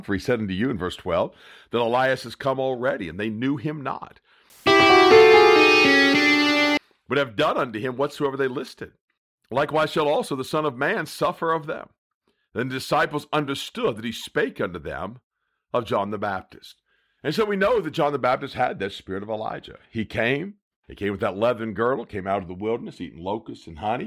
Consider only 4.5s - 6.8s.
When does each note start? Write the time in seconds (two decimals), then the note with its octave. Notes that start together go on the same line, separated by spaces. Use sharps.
4.67 E4 G4
4.80 G4
4.89 F#4
5.11 F4 A4
5.33 G#4
5.56 D#4
5.85 C#4
6.15 D4